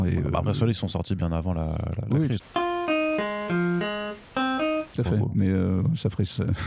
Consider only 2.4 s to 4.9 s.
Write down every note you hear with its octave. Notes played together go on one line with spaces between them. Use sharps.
F4
D#4
G#3
F3
G#3
C4
D#4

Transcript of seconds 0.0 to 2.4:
Et, bah, après, ceux-là, ils sont sortis bien avant la, la, la oui, crise.